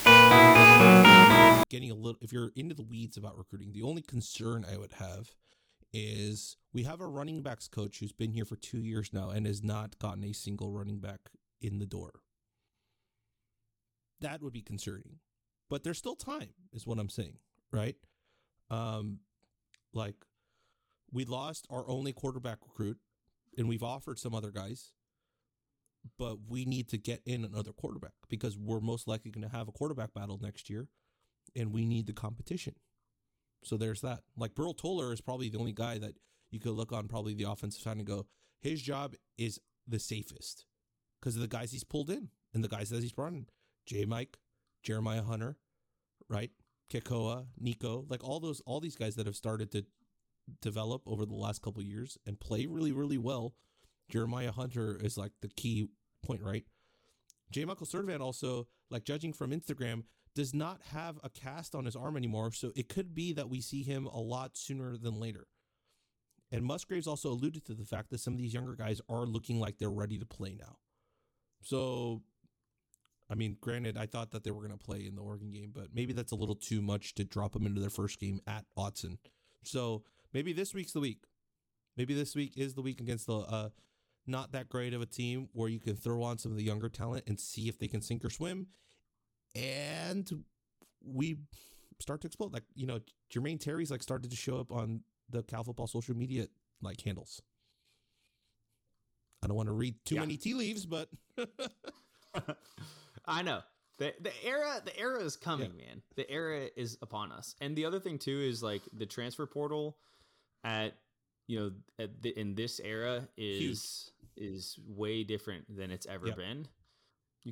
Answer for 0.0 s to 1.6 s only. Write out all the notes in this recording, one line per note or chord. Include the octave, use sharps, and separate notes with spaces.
A#2 A#3 B4
B2 B3 E4
A#2 A#3 G#4
B3
A#2 F#3 A#3
G#2 G#3 A#4
B1 B2 E4